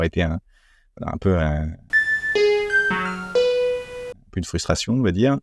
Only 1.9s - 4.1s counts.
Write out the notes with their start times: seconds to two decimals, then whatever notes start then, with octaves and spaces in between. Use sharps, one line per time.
1.93 A6
2.35 G#4
2.70 G6
2.91 F#3
3.05 F6
3.35 B4